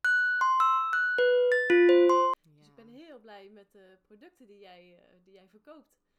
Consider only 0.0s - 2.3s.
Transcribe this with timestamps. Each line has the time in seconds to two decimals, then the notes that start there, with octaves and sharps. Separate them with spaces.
0.05 F#6
0.41 C6
0.60 E6
0.93 F#6
1.18 B4
1.52 A6
1.70 F4
1.89 C5
2.09 C6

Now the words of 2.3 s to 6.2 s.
Dus ik ben heel blij met de producten die jij, eh, die jij verkoopt.